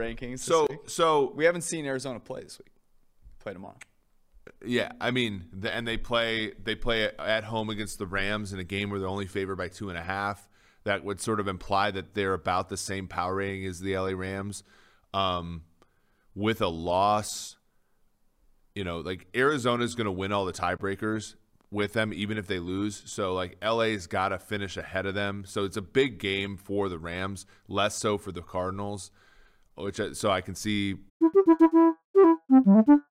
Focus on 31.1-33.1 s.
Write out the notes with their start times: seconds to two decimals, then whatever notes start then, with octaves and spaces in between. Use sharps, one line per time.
31.21 E4
31.34 G4
31.46 E4
31.60 E4
31.73 E4
32.15 G4
32.23 E4
32.50 C4
32.65 G3
32.74 A3
32.87 D4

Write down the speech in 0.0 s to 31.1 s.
rankings? So week? so we haven't seen Arizona play this week. Play tomorrow. Yeah, I mean, the, and they play they play at home against the Rams in a game where they're only favored by two and a half. That would sort of imply that they're about the same power rating as the LA Rams. Um, with a loss, you know, like Arizona's going to win all the tiebreakers with them, even if they lose. So like LA's got to finish ahead of them. So it's a big game for the Rams, less so for the Cardinals. Which I- so I can see,